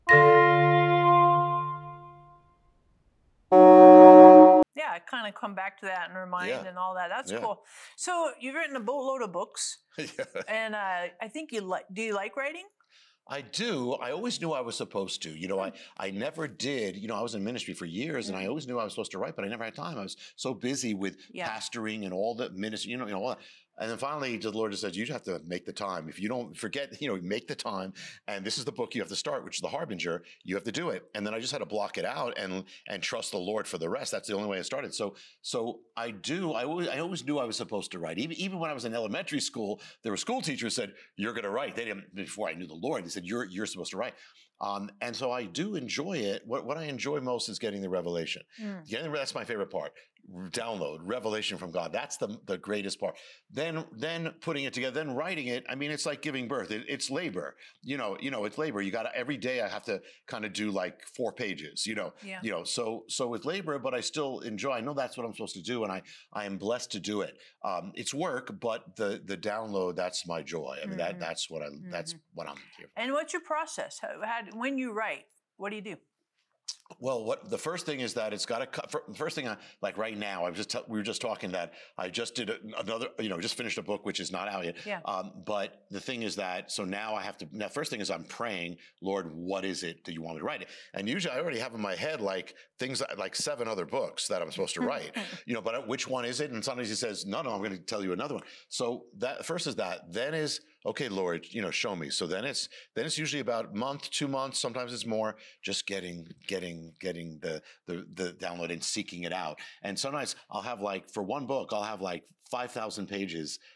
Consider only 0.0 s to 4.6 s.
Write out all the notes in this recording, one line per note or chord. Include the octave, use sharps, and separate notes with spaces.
D3 F4 A4 A#6
F#3 D#4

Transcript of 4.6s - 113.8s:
Yeah, I kind of come back to that and remind Yeah. and all that. That's cool. So you've written a boatload of books, Yeah. and uh, I think you like. Do you like writing? I do. I always knew I was supposed to. You know, I, I never did. You know, I was in ministry for years and I mm-hmm. always knew I was supposed to write, but I never had time. I was so busy with Yeah. pastoring and all the ministry, you know, you know, all that. And then finally, the Lord just says, you have to make the time. If you don't forget, you know, make the time. And this is the book you have to start, which is The Harbinger. You have to do it. And then I just had to block it out and and trust the Lord for the rest. That's the only way I started. So so I do. I always I always knew I was supposed to write. Even even when I was in elementary school, there were school teachers said, You're gonna write. They didn't before I knew the Lord, they said, You're you're supposed to write. Um, and so I do enjoy it. What what I enjoy most is getting the revelation. Mm. Getting that's my favorite part. Download revelation from God. That's the the greatest part. Then then putting it together, then writing it. I mean, it's like giving birth. It, it's labor. You know, you know, it's labor. You got to every day. I have to kind of do like four pages. You know, Yeah. you know. So so it's labor, but I still enjoy. I know that's what I'm supposed to do, and I I am blessed to do it. Um, it's work, but the the download that's my joy. I mean, Mhm. that that's what I that's Mhm. what I'm here. for. And what's your process? How, how, when you write, what do you do? Well, what the first thing is that it's got to cut. fir- First thing, I, like right now, I was just t- we were just talking that I just did a, another, you know, just finished a book which is not out yet. Yeah. Um, but the thing is that so now I have to. Now, first thing is I'm praying, Lord, what is it that you want me to write? And usually I already have in my head like things like seven other books that I'm supposed to write. you know, but uh, which one is it? And sometimes he says, no, no, I'm going to tell you another one. So that first is that. Then is okay, Lord, you know, show me. So then it's then it's usually about month, two months, sometimes it's more, just getting getting getting the the the download and seeking it out. And sometimes I'll have like for one book, I'll have like five thousand pages